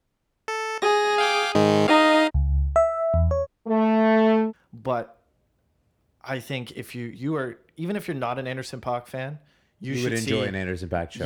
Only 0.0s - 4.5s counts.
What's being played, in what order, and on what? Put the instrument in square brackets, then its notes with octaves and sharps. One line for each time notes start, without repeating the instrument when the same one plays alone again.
[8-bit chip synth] A4
[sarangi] G#4 [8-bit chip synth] A#6
[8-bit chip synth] F5 G5 D6
G#2 D#3 G#3
[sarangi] D#4 [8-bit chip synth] D#5 F5
[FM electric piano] C#2
E5
E2
C#5
[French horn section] A3